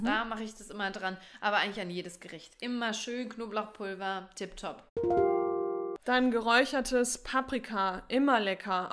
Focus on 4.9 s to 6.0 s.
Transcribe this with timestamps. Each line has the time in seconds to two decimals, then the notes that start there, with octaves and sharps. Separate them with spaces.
4.97 A#4
5.04 F4
5.10 F5
5.17 G4